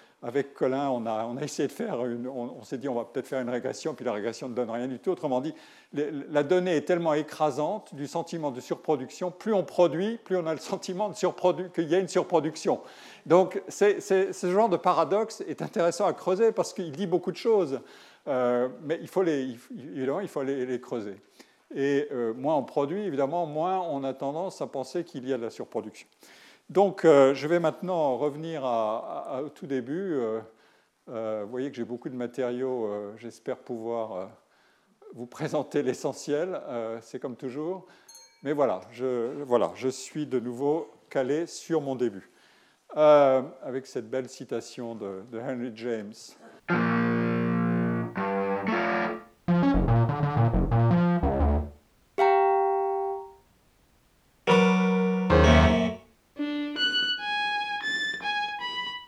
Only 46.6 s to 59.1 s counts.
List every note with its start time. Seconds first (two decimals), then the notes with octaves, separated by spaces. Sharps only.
46.70 A#2 F3
48.17 G2
48.68 A3 F4
49.48 F3
49.63 C#4
49.74 F#1
49.88 A#2
50.09 D3
50.23 D3
50.37 A#2
50.53 F#1
50.71 A#2
50.91 F3
51.23 C#2
51.40 D2
52.18 G4 F5 G5 A#5
54.47 F#3 D4 A#4 B4 B5 D6
55.30 D#2 C#4 G#4 C5
55.44 F#2 A#2 A3
56.38 D4
56.78 F#6
57.21 G#5
57.83 A6
58.23 G#5
58.61 B5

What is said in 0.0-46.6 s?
Avec Colin, on a, essayé de faire. On, s'est dit, on va peut-être faire une régression, puis la régression ne donne rien du tout. Autrement dit, la donnée est tellement écrasante du sentiment de surproduction. Plus on produit, plus on a le sentiment qu'il y a une surproduction. Donc, ce genre de paradoxe est intéressant à creuser parce qu'il dit beaucoup de choses. Euh, mais il faut les, évidemment, il faut les, creuser. Et euh, moins on produit, évidemment, moins on a tendance à penser qu'il y a de la surproduction. Donc, euh, je vais maintenant revenir au tout début. vous voyez que j'ai beaucoup de matériaux. J'espère pouvoir vous présenter l'essentiel. C'est comme toujours. Mais voilà je, suis de nouveau calé sur mon début. avec cette belle citation de Henry James.